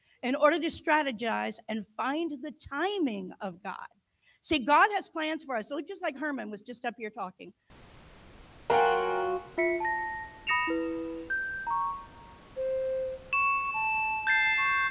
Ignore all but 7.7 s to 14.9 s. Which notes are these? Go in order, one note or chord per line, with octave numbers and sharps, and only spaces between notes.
F#3 F4 F#4 A#4 G5 G#5
F4 E5 B6 C#7
A5 A#6
B5 D#6 A#6 C#7 E7 F7
E4 B4
G6
A#5 C#6
C5
C#6 E7
A5
G6 A6 C7
C#6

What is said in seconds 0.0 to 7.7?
in order to strategize and find the timing of God. See, God has plans for us. So just like Herman was just up here talking.